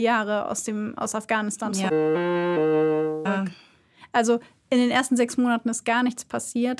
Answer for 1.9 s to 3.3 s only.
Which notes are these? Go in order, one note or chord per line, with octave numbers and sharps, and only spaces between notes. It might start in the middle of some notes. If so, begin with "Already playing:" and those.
Already playing: D#3
F3
D#3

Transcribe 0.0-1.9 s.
Jahre aus dem aus Afghanistan zurück.